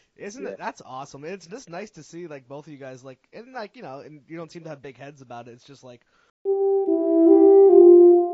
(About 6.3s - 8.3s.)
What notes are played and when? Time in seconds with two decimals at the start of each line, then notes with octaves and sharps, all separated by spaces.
6.46 G4
6.87 E4
7.28 G4
7.69 F4